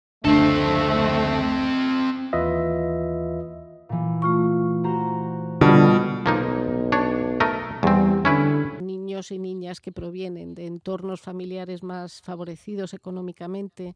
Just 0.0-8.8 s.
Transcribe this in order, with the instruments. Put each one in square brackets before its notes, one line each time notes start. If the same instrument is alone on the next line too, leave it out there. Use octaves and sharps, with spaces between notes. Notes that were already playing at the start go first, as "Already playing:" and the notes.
[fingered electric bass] F#1 D2 [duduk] A3 [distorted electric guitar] C4 A4 [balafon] D4
[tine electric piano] D#2 E3 F4 B4 D#5 E5
[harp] A#2 E3
[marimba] A3 F4 C#6
[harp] F#4 C5 A#5
[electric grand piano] B2 [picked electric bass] D3 [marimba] G3 F4 B5 [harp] G#6
[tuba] B1 [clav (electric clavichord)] F3 A#3 D#4
[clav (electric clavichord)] D4 C#5
A3 A#4 D#5
[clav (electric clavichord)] E2 C4 [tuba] G3
[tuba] D3 [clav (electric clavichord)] C#4 E4 B4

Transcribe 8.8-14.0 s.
niños y niñas que provienen de entornos familiares más favorecidos económicamente